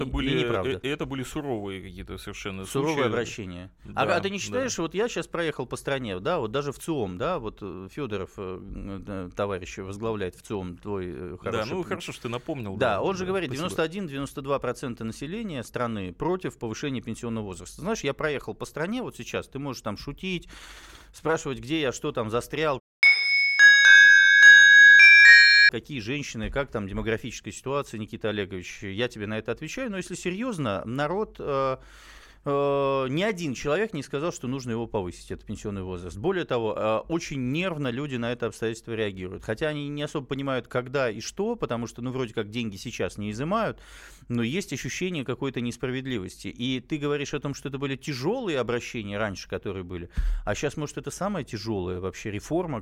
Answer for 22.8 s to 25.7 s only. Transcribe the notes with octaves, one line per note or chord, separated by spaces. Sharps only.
C#7
G#6
G6
G#6
D7
A#6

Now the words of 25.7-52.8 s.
какие женщины, как там демографическая ситуация, Никита Олегович, я тебе на это отвечаю. Но если серьезно, народ э, Э, ни один человек не сказал, что нужно его повысить, этот пенсионный возраст. Более того, э, очень нервно люди на это обстоятельство реагируют. Хотя они не особо понимают, когда и что, потому что, ну, вроде как деньги сейчас не изымают, но есть ощущение какой-то несправедливости. И ты говоришь о том, что это были тяжелые обращения раньше, которые были, а сейчас, может, это самая тяжелая вообще реформа,